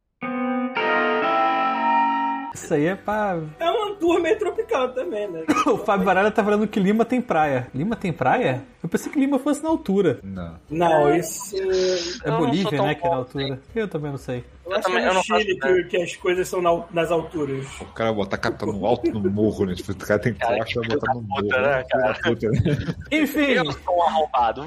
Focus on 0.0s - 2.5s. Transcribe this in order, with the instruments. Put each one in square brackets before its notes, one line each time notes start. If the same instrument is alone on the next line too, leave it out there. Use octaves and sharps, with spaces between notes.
[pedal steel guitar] B3 C4
[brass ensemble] G3 D#4 F4 [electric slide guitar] B3 A4 A#5 [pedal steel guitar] A#4 D#5
[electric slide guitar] C#4 G5 [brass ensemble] E4 [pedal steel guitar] E5
[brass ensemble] A#5